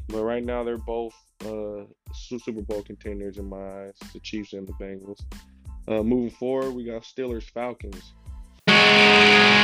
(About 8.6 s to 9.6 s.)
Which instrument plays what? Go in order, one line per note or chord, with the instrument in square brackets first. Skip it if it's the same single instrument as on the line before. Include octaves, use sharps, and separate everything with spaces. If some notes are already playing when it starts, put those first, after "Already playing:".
[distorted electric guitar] G#3 F#4